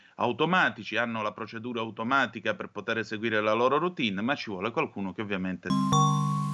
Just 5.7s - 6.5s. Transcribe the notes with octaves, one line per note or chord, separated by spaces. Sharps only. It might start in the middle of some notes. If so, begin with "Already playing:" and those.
Already playing: D3 G3 C4 C6
D3 C#6